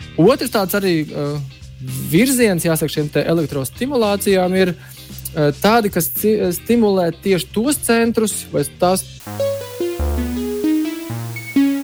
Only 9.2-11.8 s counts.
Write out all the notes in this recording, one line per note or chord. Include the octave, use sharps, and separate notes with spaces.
G#2
C#5
B4
F4
D2
B3
G#4
D#4
E4
A#2
C#7
C#4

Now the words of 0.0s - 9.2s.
otrs tāds arī uh, virziens, jāsaka, šiem elektrostimulācijām ir eh, tādi, kas stimulē tieši tos centrus vai tās